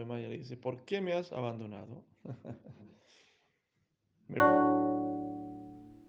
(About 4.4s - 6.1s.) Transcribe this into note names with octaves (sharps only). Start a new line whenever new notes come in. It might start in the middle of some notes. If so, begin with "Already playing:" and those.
Already playing: A2 F#3 D4 F#4